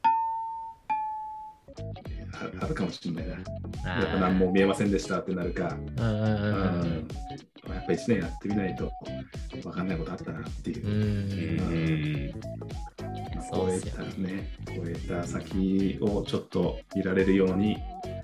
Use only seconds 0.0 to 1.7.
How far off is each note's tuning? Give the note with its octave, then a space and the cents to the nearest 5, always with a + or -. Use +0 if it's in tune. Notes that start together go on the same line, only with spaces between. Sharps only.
A5 +40
A5 -30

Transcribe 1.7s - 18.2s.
ああるかもしれないな。やっぱ何も見えませんでしたってなるか、やっ ぱ1年やってみないと 分かんないことあったなっていうそうですよね超えた先をちょっと見られるように、